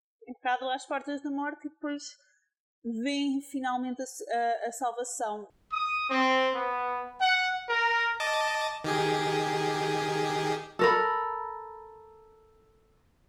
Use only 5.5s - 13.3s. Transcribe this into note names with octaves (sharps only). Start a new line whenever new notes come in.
D#6
C4
B3
F#5
A#4
D#5 A5 D6
D#3 G4 G#4
A4 A#4 B5